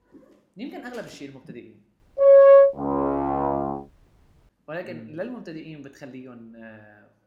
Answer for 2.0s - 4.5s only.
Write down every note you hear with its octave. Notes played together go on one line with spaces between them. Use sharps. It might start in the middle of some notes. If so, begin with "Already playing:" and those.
C#5
C#2